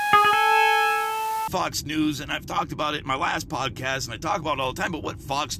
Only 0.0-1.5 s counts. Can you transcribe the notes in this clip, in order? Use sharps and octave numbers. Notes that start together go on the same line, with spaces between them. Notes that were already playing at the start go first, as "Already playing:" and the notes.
Already playing: G#5
G#4
G#4
A4